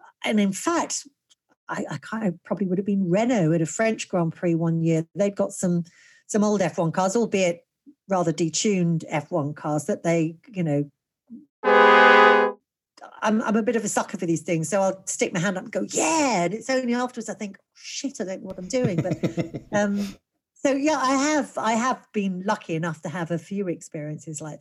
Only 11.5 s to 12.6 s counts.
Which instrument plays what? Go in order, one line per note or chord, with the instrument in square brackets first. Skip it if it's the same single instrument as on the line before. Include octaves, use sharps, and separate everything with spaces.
[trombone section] G#3 B3 G4 G#4 B4 C5